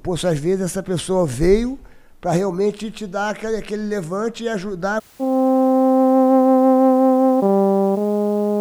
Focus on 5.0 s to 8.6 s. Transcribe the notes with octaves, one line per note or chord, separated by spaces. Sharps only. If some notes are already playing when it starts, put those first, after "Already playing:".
C4
G3
G#3